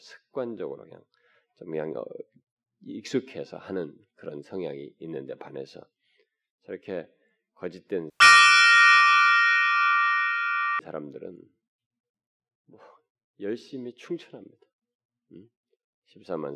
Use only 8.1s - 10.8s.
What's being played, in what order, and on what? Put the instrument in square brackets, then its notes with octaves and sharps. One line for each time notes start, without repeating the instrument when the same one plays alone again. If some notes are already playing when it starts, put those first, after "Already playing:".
[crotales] D6 F6 F#6 A#6 D7 D#7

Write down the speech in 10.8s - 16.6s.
사람들은 뭐 열심히 충천합니다. 음? 14만